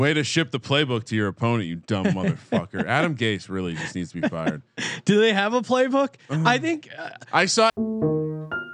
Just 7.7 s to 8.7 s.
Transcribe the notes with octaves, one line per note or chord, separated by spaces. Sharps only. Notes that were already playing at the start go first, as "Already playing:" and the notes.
A3
D#3
F6